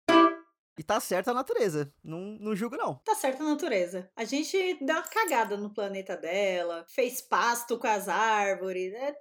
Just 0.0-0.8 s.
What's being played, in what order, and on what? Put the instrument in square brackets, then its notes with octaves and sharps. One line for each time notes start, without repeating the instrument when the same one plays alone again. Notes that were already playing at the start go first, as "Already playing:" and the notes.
[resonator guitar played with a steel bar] G3 E4